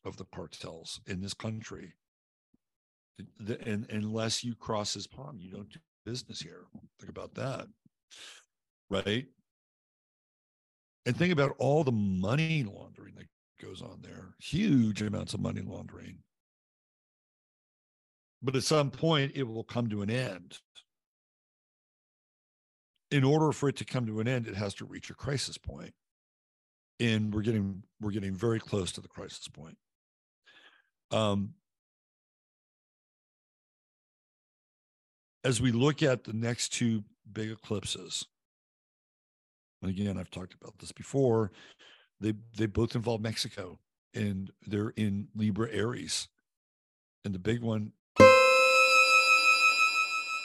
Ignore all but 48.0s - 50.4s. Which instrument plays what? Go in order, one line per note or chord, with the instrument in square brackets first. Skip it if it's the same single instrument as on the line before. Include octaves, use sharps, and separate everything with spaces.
[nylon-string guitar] C5 [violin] E6 D#7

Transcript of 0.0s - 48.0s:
of the cartels in this country. The, and unless you cross his pond, you don't do business here. Think about that. Right. And think about all the money laundering that goes on there huge amounts of money laundering. But at some point, it will come to an end. In order for it to come to an end, it has to reach a crisis point. And we're getting we're getting very close to the crisis point. Um, as we look at the next two big eclipses, and again, I've talked about this before. They they both involve Mexico, and they're in Libra Aries, and the big one,